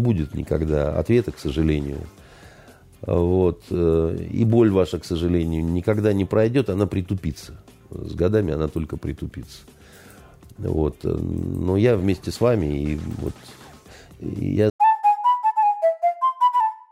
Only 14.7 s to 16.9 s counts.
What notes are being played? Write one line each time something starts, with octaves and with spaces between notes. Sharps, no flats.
G#5
A5
G#5
B5
A5
A5
G#5
E5
F5
C6
B5
B5
A5